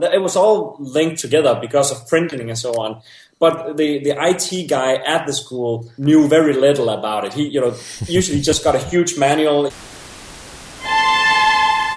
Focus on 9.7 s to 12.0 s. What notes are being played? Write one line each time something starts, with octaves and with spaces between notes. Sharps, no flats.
A5 C6